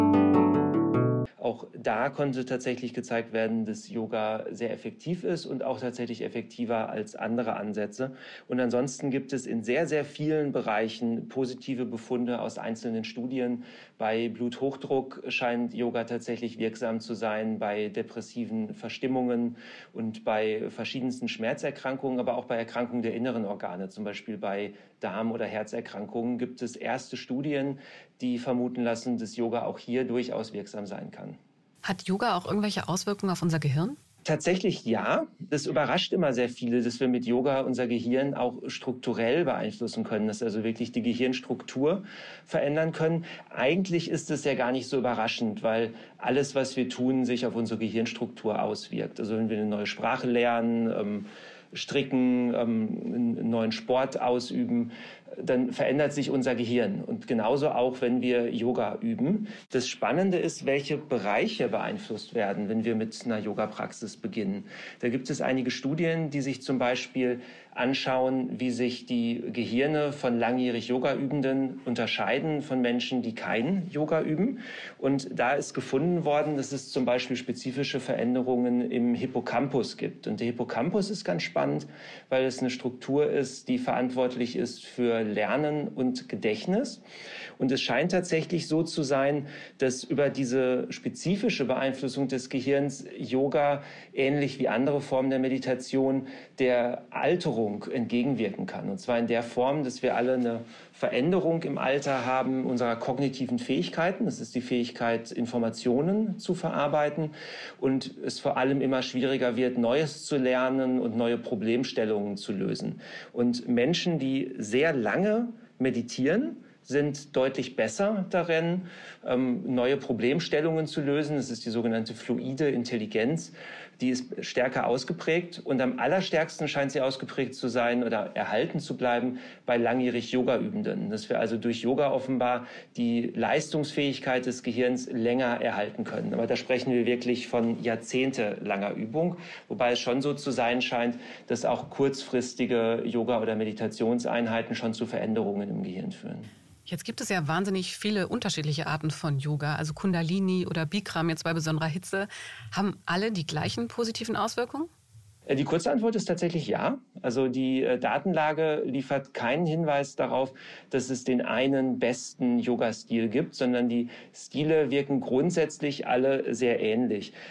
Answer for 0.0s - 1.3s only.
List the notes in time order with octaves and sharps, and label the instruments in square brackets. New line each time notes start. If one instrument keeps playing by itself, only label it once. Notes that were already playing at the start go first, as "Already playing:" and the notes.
Already playing: [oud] G2 [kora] A3 D4
[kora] G3 B3
F#3 A3
D3
A2
B2